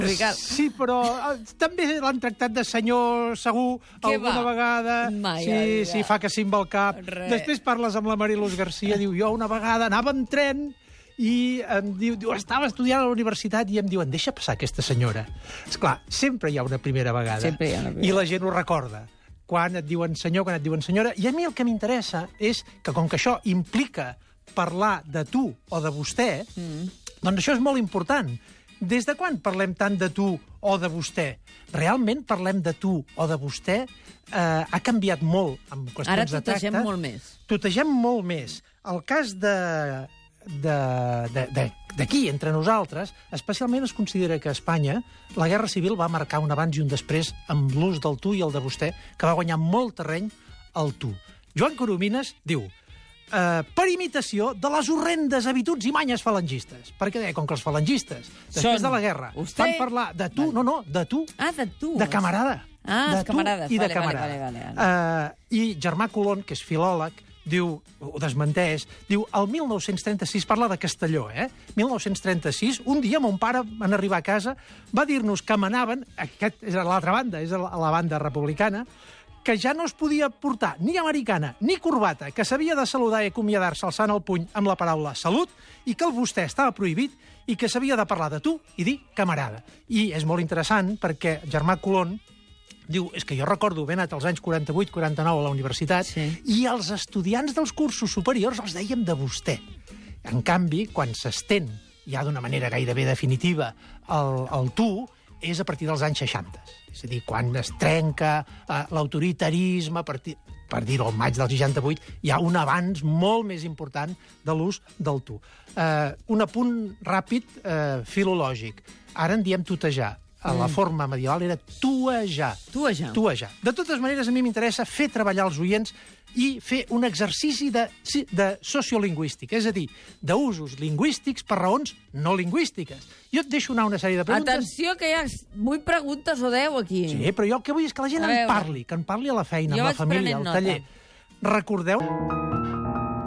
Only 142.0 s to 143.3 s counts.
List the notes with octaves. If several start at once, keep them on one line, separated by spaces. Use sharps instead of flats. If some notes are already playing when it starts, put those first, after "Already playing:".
Already playing: D#3 E3 G#5
B5
D#2
D#6
A#2 E6
D#6
B1
D#6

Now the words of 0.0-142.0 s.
musical. Sí, però eh, també l'han tractat de senyor segur Què alguna va? vegada. Mai sí, a la vida. sí, fa que sí amb el cap. Res. Després parles amb la Mariluz Garcia, diu, jo una vegada anava en tren i em diu, diu, estava estudiant a la universitat i em diuen, deixa passar aquesta senyora. És clar, sempre hi ha una primera vegada. Sempre hi ha una primera. I la gent ho recorda quan et diuen senyor, quan et diuen senyora. I a mi el que m'interessa és que, com que això implica parlar de tu o de vostè, mm. doncs això és molt important. Des de quan parlem tant de tu o de vostè? Realment parlem de tu o de vostè? Eh, ha canviat molt en qüestions Ara de tracte. molt més. Totegem molt més. El cas de- d'aquí, entre nosaltres, especialment es considera que a Espanya la Guerra Civil va marcar un abans i un després amb l'ús del tu i el de vostè, que va guanyar molt terreny al tu. Joan Coromines diu eh, per imitació de les horrendes habituds i manyes falangistes. Perquè deia, com que els falangistes, després Són de la guerra, vostè? van parlar de tu, no, no, de tu, Ah, de tu. de camarada. Ah, de els camarades. I de Vale, vale, camarada. vale, vale, Uh, I Germà Colón, que és filòleg, diu, ho desmenteix, diu, el 1936, parla de Castelló, eh? 1936, un dia mon pare, en arribar a casa, va dir-nos que manaven, aquest és l'altra banda, és a la banda republicana, que ja no es podia portar ni americana ni corbata, que s'havia de saludar i acomiadar-se alçant el puny amb la paraula salut i que el vostè estava prohibit i que s'havia de parlar de tu i dir camarada. I és molt interessant perquè Germà Colón diu, és que jo recordo haver anat als anys 48-49 a la universitat Sí. i els estudiants dels cursos superiors els dèiem de vostè. En canvi, quan s'estén ja d'una manera gairebé definitiva el, el tu, és a partir dels anys 60. És a dir, quan es trenca eh, l'autoritarisme, partir, per dir-ho, al maig del 68, hi ha un avanç molt més important de l'ús del tu. Eh, un apunt ràpid eh, filològic. Ara en diem tutejar. A la forma medieval era tuejar. Tuejar. Tuejar. De totes maneres, a mi m'interessa fer treballar els oients i fer un exercici de, de sociolingüística, és a dir, d'usos lingüístics per raons no lingüístiques. Jo et deixo anar una sèrie de preguntes... Atenció, que hi ha 8 preguntes o 10 aquí. Sí, però jo el que vull és que la gent en parli, que en parli a la feina, Jo amb la família, al taller. nota. Recordeu